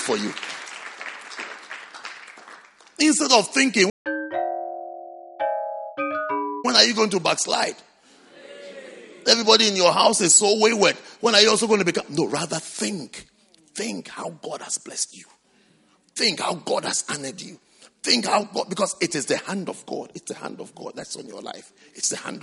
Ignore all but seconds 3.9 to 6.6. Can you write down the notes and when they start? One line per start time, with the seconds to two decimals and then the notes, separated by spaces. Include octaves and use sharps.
4.06 D#4 C#5 G6
4.31 F4 C#5 D#5 F5 F#5
5.40 C#5 D#5 E5 G#5
5.97 D4 C#5 D#6 D7 D#7
6.11 D#5 D#6 F#6
6.29 D4 G#4 B5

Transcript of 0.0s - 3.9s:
for you. Instead of thinking,